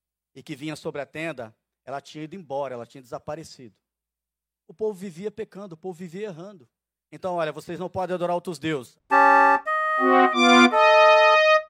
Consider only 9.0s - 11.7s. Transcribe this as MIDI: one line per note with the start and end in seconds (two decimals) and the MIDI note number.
9.11 9.55 61
9.11 9.55 67
9.11 9.55 81
9.66 10.33 75
10.00 10.25 60
10.00 10.25 66
10.34 10.65 59
10.34 10.65 65
10.34 10.65 86
10.72 11.34 69
10.72 11.56 75